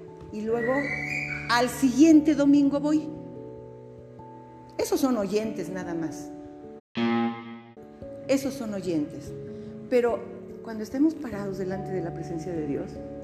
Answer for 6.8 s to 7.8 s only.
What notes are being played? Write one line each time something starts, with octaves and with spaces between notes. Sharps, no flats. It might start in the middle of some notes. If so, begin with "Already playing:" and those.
A#2